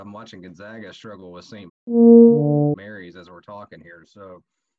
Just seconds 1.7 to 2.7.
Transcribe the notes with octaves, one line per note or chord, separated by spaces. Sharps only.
A#3
D3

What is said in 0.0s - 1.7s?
I'm watching Gonzaga struggle with St.